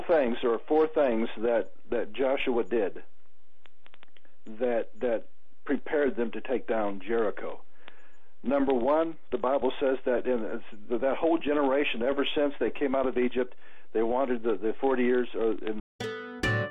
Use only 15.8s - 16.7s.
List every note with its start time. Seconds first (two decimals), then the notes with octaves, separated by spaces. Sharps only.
16.00 B3 A4
16.43 A2 D3 F#3 G3 C4 D5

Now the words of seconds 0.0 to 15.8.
things, there are four things that, that Joshua did that that prepared them to take down Jericho. Number one, the Bible says that in that whole generation, ever since they came out of Egypt, they wandered the, the 40 years uh, in